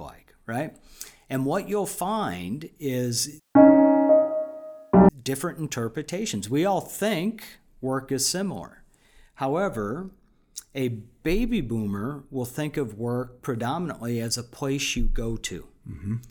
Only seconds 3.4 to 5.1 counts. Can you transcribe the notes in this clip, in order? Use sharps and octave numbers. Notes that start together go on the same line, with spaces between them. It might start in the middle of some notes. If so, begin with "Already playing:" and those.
C#4 D#4
D#5
B1 G3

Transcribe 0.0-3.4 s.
like, right? And what you'll find is